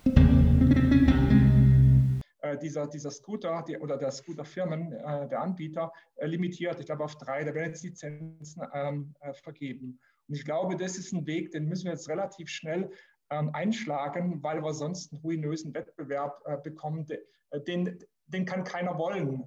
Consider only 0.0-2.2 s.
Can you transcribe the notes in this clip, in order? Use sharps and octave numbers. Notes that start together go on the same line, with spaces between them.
C4
F1 D#2 C#3 A#3
C4
C#4
C4
C#4
C2 C3 C4
G#3